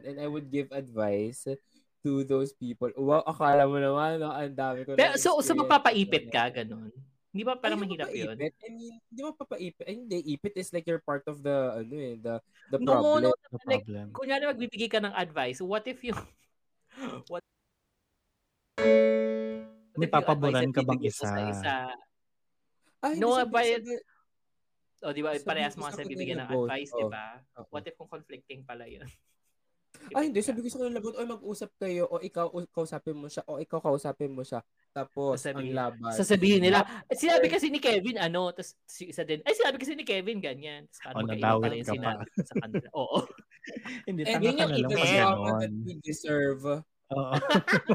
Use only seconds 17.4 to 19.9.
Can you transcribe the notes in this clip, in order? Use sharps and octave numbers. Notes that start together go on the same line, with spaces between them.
A3 C#5